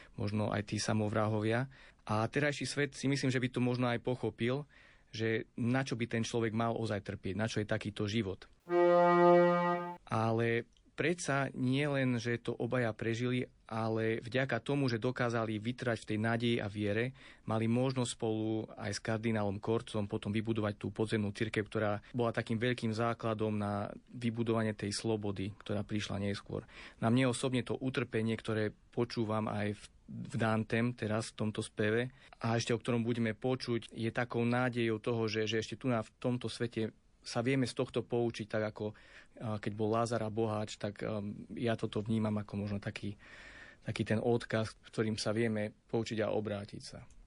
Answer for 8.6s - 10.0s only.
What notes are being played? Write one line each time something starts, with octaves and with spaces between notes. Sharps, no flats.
F3